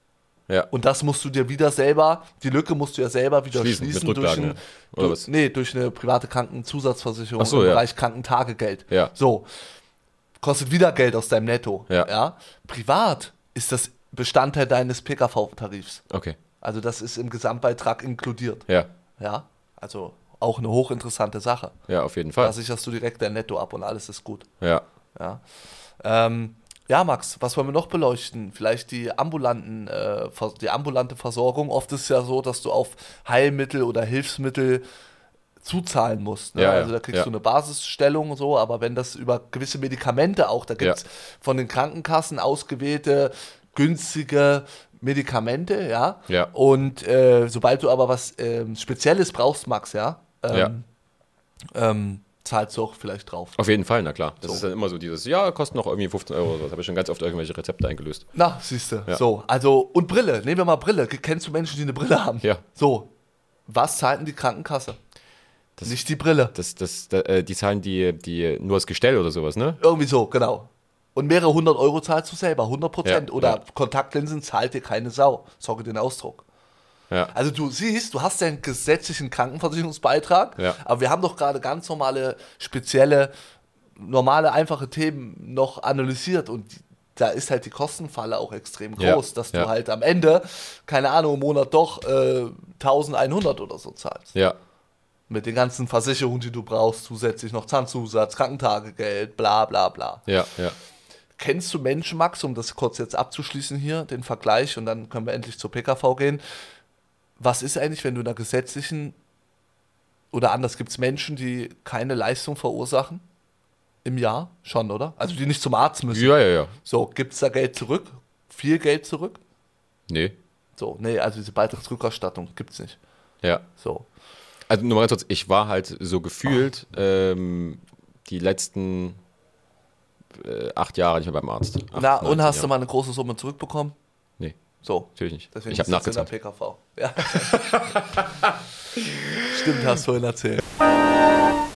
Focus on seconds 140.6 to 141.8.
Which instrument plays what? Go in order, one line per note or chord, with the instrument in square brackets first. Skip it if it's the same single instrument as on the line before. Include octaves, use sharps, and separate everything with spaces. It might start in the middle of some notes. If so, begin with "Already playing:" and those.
[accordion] G#2 B2 G5 [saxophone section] E3 A3 D4 [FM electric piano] D#5 [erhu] A#5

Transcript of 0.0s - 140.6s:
Ja. Und das musst du dir wieder selber, die Lücke musst du ja selber wieder Schließen, schließen, durch, ein, ja. Oder du, was? nee, durch eine private Krankenzusatzversicherung so, im ja. Bereich Krankentagegeld. Ja. So, kostet wieder Geld aus deinem Netto. Ja. Privat ist das Bestandteil deines PKV-Tarifs. Okay. Also das ist im Gesamtbeitrag inkludiert. Ja. Ja, also auch eine hochinteressante Sache. Ja, auf jeden Fall. Da sicherst du direkt dein Netto ab und alles ist gut. Ja. Ja, ähm, ja Max, was wollen wir noch beleuchten? Vielleicht die ambulanten, äh, die ambulante Versorgung. Oft ist es ja so, dass du auf Heilmittel oder Hilfsmittel zuzahlen musst. Ne? Ja, ja, also da kriegst ja. du eine Basisstellung und so, aber wenn das über gewisse Medikamente auch, da gibt es Ja. von den Krankenkassen ausgewählte günstige Medikamente, ja. Ja. Und äh, sobald du aber was ähm, Spezielles brauchst, Max, ja, ähm, ähm, zahlst du auch vielleicht drauf. Auf jeden Fall, na klar. Das So. ist dann immer so dieses, ja, kostet noch irgendwie 15 Euro oder so. Das habe ich schon ganz oft irgendwelche Rezepte eingelöst. Na, siehst du. Ja. So, also, und Brille. Nehmen wir mal Brille. Kennst du Menschen, die eine Brille haben? Ja. So, was zahlt denn die Krankenkasse? Das- Nicht die Brille. Das, das, da, äh, die zahlen die, die nur das Gestell oder sowas, ne? Irgendwie so, genau. Und mehrere hundert Euro zahlst du selber, 100 Prozent. Ja, Oder ja. Kontaktlinsen zahlt dir keine Sau. Sorge den Ausdruck. Ja. Also du siehst, du hast ja einen gesetzlichen Krankenversicherungsbeitrag, aber wir haben doch gerade ganz normale, spezielle, normale, einfache Themen noch analysiert und da ist halt die Kostenfalle auch extrem groß, dass du halt am Ende, keine Ahnung, im Monat doch äh, 1100 oder so zahlst. Ja. Mit den ganzen Versicherungen, die du brauchst, zusätzlich noch Zahnzusatz, Krankentagegeld, bla bla bla. Ja, ja. Kennst du Menschen, Max, um das kurz jetzt abzuschließen hier, den Vergleich, und dann können wir endlich zur PKV gehen. Was ist eigentlich, wenn du in einer gesetzlichen oder anders gibt es Menschen, die keine Leistung verursachen im Jahr? Schon, oder? Also die nicht zum Arzt müssen. Ja, ja, ja. So, gibt es da Geld zurück? Viel Geld zurück? Nee. So, nee, also diese Beitragsrückerstattung gibt es nicht. Ja. So. Also nur mal ganz kurz, ich war halt so gefühlt ähm, die letzten äh, acht Jahre nicht mehr beim Arzt. Acht, Na, und 19 hast du Jahre. mal eine große Summe zurückbekommen? Nee, So. natürlich nicht. Deswegen ich habe das in nachgezahlt. der PKV. Ja. Stimmt, hast du vorhin erzählt.